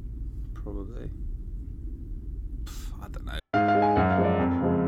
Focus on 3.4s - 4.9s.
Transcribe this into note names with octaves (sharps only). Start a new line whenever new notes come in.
G#2 F5
F5
G#3
G#5
F#2 F#5
F5
F3 G#3
D5
F2
C#3 F3 G#3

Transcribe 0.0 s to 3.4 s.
Probably. I don't know.